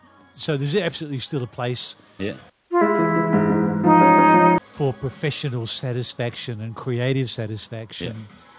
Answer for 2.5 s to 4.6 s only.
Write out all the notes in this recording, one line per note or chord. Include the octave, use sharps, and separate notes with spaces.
F4
G#3 E4
E3
E3
G#2
G#2
G#2
F3 D#4
C#4
C#4
F3